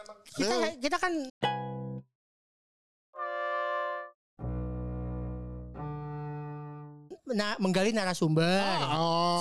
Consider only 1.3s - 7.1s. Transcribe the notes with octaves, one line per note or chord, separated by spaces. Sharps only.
C2 B4 G#5
F4 C5 D5
B1
D3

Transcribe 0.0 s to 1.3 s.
kita kita kan